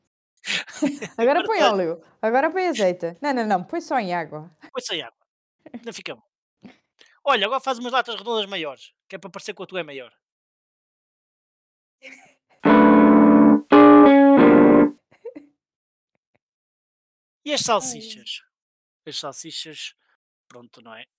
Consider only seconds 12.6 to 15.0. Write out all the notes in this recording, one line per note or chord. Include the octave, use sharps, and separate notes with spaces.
F#2 D3 A3 B4
D4 G#4 D5
C#4
B2 D3 F3 G3 A#3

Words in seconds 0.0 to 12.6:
Agora põe óleo. Agora põe azeite. Não, não, não. Põe só em água. Põe sem água. Não fica bom. Olha, agora faz umas latas redondas maiores, que é para parecer que a tua é maior.